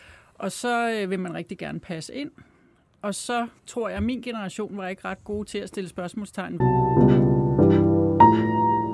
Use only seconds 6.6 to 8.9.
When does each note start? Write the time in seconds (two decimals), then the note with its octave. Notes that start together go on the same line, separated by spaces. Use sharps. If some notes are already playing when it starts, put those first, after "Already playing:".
Already playing: C2 B2 F#3 A5
6.96 C#2 B2 G3
7.58 G2 E3 G3
8.20 A2 F3 A#5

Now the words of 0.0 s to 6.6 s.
Og så øh, vil man rigtig gerne passe ind. Og så tror jeg, at min generation var ikke ret god til at stille spørgsmålstegn